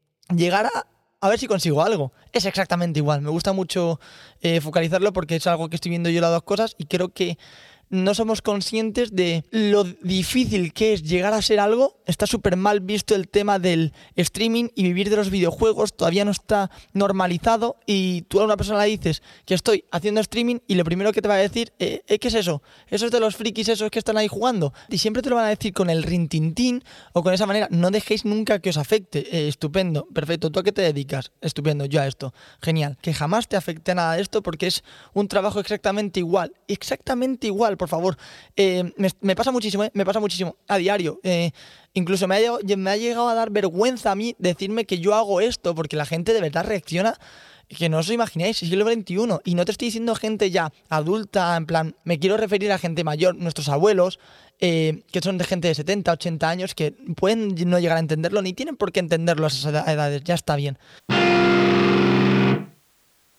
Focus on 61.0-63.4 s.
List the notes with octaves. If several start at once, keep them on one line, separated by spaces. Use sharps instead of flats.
C2 F4